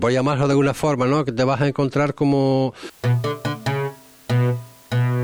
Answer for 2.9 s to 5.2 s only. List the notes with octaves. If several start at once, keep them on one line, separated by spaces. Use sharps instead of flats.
B2
D3
D3
C#3
B2
B2